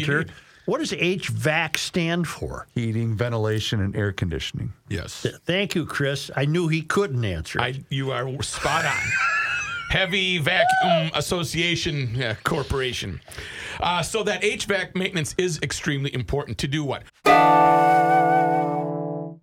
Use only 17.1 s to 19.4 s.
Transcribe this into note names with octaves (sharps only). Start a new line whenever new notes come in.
D3 E3 D4 A4 D#5 F5 F#5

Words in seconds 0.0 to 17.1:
you Welter. Need? What does HVAC stand for? Heating, ventilation, and air conditioning. yes. Thank you, Chris. I knew he couldn't answer. it. I you are spot on. Heavy Vacuum Association yeah, Corporation. Uh, so that HVAC maintenance is extremely important to do what?